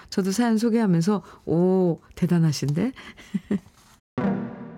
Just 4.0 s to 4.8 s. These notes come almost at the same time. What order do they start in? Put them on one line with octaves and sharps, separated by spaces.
B2 E3 G3 A#3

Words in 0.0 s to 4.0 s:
저도 사연 소개하면서, 오, 대단하신데?